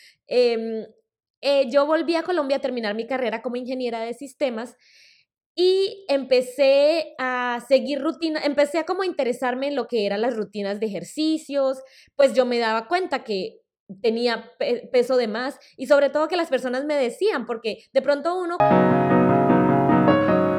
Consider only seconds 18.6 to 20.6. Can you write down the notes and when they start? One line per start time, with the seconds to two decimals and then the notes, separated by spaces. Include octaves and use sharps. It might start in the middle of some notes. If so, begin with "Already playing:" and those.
Already playing: C#3 D#5 G#5
18.71 F#3 B3 D#4
18.90 C#3
19.10 F#3 B3 D#4
19.29 C#3
19.49 F#3 B3 D#4
19.69 C#3
19.89 F#3 B3 D#4
20.08 G#2 C#5
20.28 F#3 C#4 D#5